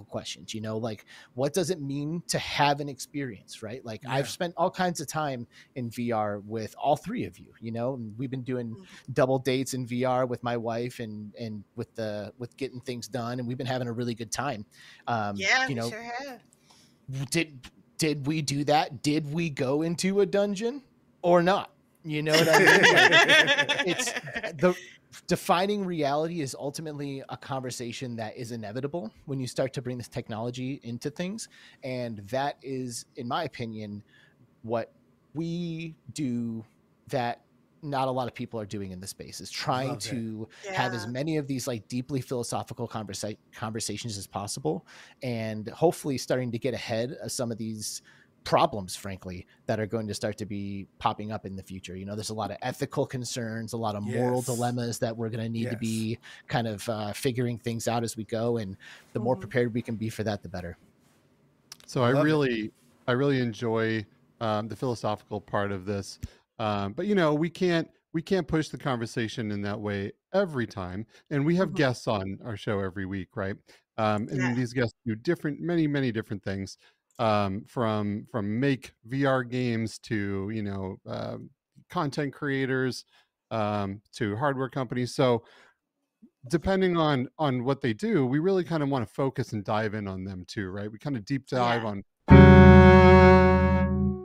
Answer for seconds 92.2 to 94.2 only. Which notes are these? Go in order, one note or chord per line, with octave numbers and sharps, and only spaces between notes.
E2 C#3 F#3 G3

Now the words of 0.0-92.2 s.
questions, you know, like what does it mean to have an experience, right? Like Yeah. I've spent all kinds of time in VR with all three of you, you know, and we've been doing Mhm. double dates in VR with my wife and and with the with getting things done and we've been having a really good time. Um yeah, you know, sure have. did did we do that? Did we go into a dungeon or not? You know what I mean? Like, it's the defining reality is ultimately a conversation that is inevitable when you start to bring this technology into things and that is in my opinion what we do that not a lot of people are doing in the space is trying Love that. to have as many of these like deeply philosophical conversa- conversations as possible and hopefully starting to get ahead of some of these problems frankly that are going to start to be popping up in the future you know there's a lot of ethical concerns a lot of moral Yes. dilemmas that we're going to need to be kind of uh, figuring things out as we go and the more Mhm. prepared we can be for that the better So I Love it. really, I really enjoy um, the philosophical part of this. Um, but you know, we can't we can't push the conversation in that way every time. And we have Mhm. guests on our show every week, right? Um, and Yeah. these guests do different, many, many different things. Um, from from make VR games to you know um, content creators um, to hardware companies. So depending on on what they do we really kind of want to focus and dive in on them too right we kind of deep dive Yeah. on